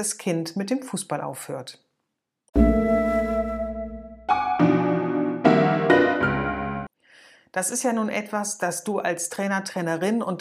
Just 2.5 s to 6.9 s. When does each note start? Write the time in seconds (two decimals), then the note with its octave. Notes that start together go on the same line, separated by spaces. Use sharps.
2.56 A#1 A3 A#3 E5
4.29 F#5 G#5 D6
4.59 B2 E3 F3 D4 D#4
5.44 A#1 D#3 G3 A#3 E5 F#5
5.90 D4 F4 B4 D#5 F#6 A#6
6.20 C#2 F6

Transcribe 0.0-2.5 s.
das Kind mit dem Fußball aufhört.